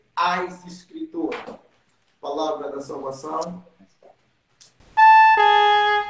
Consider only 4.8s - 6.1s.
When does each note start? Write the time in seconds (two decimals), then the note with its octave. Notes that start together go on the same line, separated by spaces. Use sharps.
4.98 A5
5.37 G#4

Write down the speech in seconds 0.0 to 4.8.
as Escrituras. Palavra da salvação.